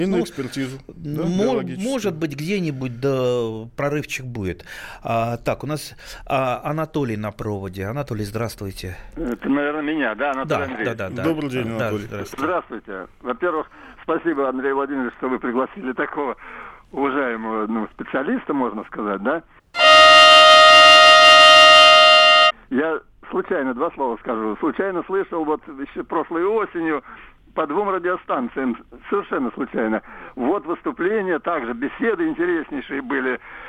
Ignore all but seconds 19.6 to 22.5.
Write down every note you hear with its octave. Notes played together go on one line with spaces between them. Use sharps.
D#5 F5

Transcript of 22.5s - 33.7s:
Я случайно, два слова скажу, случайно слышал вот еще прошлой осенью по двум радиостанциям, совершенно случайно. Вот выступления, также беседы интереснейшие были